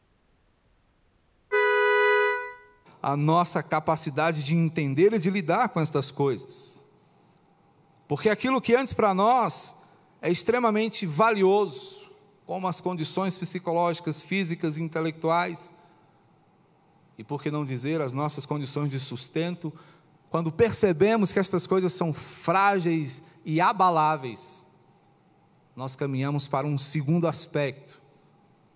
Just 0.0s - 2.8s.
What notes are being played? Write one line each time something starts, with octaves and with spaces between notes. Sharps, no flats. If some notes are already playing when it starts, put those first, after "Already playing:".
G#4 B4